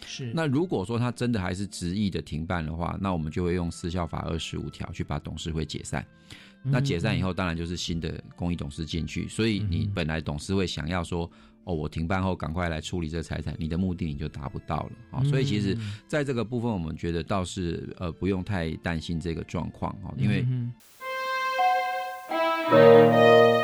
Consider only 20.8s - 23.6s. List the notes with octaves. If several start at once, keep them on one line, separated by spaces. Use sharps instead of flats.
C5
F#5
E4 G5
A#2 D#3 D#4 F4 A#4 C#5
D#5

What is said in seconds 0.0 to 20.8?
是。那如果说他真的还是执意的停办的话，那我们就会用私校法二十五条去把董事会解散。那解散以后，当然就是新的公益董事进去。所以你本来董事会想要说，哦，我停办后赶快来处理这财产，你的目的你就达不到了啊。所以其实在这个部分，我们觉得倒是呃不用太担心这个状况啊，因为